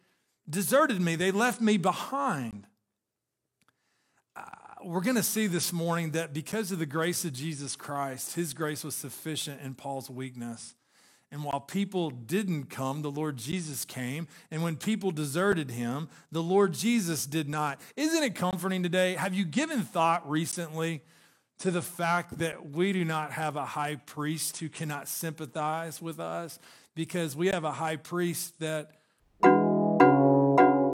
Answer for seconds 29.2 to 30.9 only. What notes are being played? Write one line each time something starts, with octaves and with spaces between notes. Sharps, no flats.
E3 G#3 D4 F#4 B4 F#5 B5
C#3 D4 F#4 B4 F#5 B5
C#3 D4 F#4 B4 F#5 B5